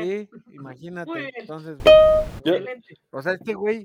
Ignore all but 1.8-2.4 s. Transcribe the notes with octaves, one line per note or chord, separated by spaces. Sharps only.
D#5